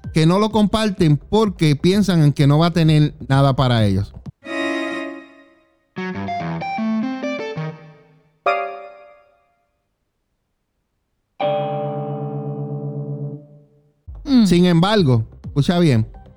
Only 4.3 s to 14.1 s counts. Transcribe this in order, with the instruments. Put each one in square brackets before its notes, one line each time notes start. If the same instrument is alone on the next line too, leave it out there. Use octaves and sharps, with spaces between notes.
[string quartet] C#4 E4 F4 D#5 D#6 A#6
[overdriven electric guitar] F#3
G2
F5
E2
G5
A3
C4
D5
A4
D#3
[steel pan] G4 C#5 D5 F5 D6 D#6
[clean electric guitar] C#2 D3 D5 G5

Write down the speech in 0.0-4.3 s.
que no lo comparten porque piensan en que no va a tener nada para ellos.